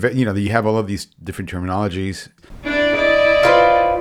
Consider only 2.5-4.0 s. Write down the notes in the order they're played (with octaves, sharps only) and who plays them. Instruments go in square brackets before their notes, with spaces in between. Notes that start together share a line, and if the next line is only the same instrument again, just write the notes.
[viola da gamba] D4 E4 D5
E4 D5 D#5
[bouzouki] F4 B4 C5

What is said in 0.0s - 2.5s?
you know you have all of these different terminologies.